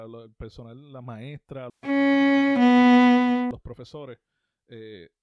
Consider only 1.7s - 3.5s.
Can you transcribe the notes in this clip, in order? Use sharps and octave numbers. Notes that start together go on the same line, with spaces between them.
C#4
B3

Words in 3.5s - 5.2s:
los profesores, eh,